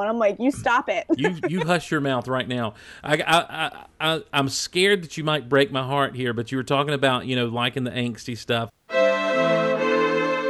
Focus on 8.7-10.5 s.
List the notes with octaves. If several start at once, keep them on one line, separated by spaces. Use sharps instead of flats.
G3 D4 C5 E5
E3 A3 C4
E3 B3 D4 A4 C5
D4